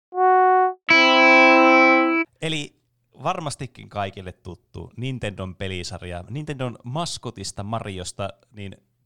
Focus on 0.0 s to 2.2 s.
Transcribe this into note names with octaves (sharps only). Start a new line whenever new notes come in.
F#4
C4 E4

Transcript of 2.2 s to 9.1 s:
Eli varmastikin kaikille tuttu Nintendon pelisarja. Nintendon maskotista Mariosta, niin